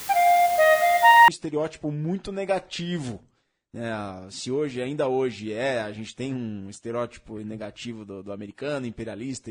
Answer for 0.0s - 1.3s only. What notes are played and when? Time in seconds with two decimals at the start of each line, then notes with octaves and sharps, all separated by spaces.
0.09 G5
0.14 F5
0.58 D#5
0.81 F5
1.02 A#5